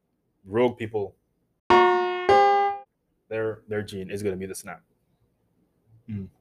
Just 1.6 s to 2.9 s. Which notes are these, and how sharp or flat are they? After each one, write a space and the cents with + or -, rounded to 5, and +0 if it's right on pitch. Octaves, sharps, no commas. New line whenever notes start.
F#4 -45 A#5 +0 C#6 +0
G4 +40 C5 +0